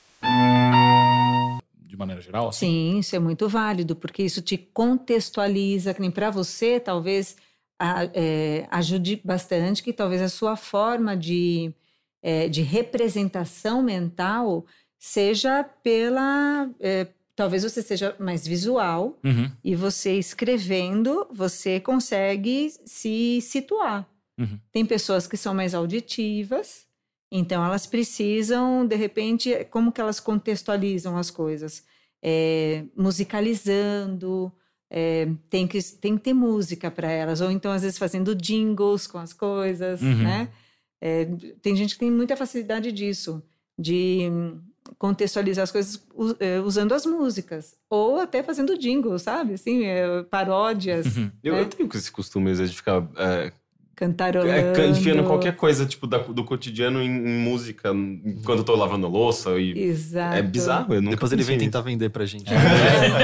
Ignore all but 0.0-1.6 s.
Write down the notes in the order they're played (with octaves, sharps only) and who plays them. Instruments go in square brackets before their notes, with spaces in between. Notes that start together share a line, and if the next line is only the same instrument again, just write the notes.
[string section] B2 [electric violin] A5
[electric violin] A#5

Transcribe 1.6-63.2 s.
de maneira geral? Assim? Sim, isso é muito válido, porque isso te contextualiza, que nem para você, talvez a, é, ajude bastante, que talvez a sua forma de, é, de representação mental seja pela. É, talvez você seja mais visual uhum. e você escrevendo, você consegue se situar. Uhum. Tem pessoas que são mais auditivas então, elas precisam, de repente, como que elas contextualizam as coisas? É, musicalizando, é, tem, que, tem que ter música para elas, ou então, às vezes, fazendo jingles com as coisas, uhum. né? É, tem gente que tem muita facilidade disso, de contextualizar as coisas é, usando as músicas, ou até fazendo jingles, sabe? Assim, é, paródias. Uhum. Né? Eu, eu, tenho esse costume, às vezes, de ficar é, Cantarolando. É, enfiando qualquer coisa, tipo, da, do cotidiano em, em, música, quando eu tô lavando louça. E Exato. É bizarro. Eu Depois ele vem tentar vender pra gente. É,